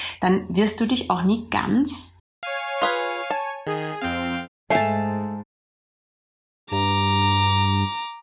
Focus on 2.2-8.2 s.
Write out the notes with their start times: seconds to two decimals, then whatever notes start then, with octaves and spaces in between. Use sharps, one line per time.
2.43 C#5 F5 G#5
2.82 F4 G#4 B4
3.30 A5
3.67 D#3 G#4
4.02 F2 C4 F5 G5
4.70 G#2 A3 A4 E5 F5 G#5 A5
6.71 G2 A#5 D6